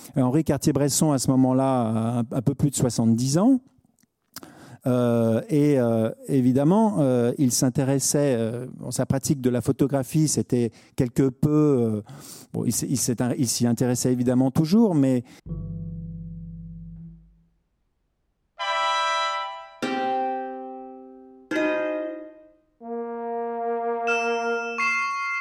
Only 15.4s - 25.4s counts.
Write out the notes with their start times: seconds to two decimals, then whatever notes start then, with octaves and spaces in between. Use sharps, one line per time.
15.46 G1 E3
18.60 D5 E5 G5 B5
19.82 C4 G4 G5
21.51 D#4 E4 F#4 C5 D#5
22.83 A#3
24.07 F6 E7
24.78 C#6 C7 E7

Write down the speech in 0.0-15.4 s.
Henri Cartier-Bresson, à ce moment-là, a un peu plus de 70 ans. Euh, et euh, évidemment, euh, il s'intéressait, sa pratique de la photographie, c'était quelque peu, bon, il, s'y intéressait évidemment toujours, mais,